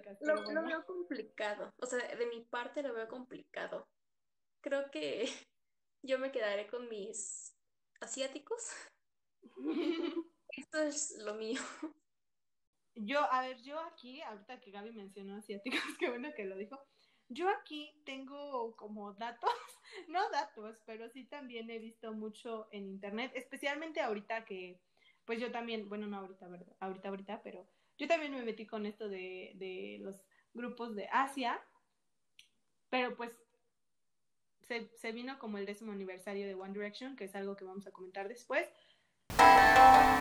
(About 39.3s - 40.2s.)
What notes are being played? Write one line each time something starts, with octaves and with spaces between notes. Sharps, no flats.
D3 C4 E4
A3
C4
D3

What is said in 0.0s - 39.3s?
Pero lo, veo complicado. O sea, de mi parte lo veo complicado. Creo que yo me quedaré con mis asiáticos. Esto es lo mío. Yo, a ver, yo aquí, ahorita que Gaby mencionó asiáticos, qué bueno que lo dijo. Yo aquí tengo como datos, no datos, pero sí también he visto mucho en internet, especialmente ahorita que, pues yo también, bueno, no ahorita, ¿verdad? Ahorita, ahorita, pero yo también me metí con esto de, de los grupos de Asia, pero pues se, se vino como el décimo aniversario de One Direction, que es algo que vamos a comentar después.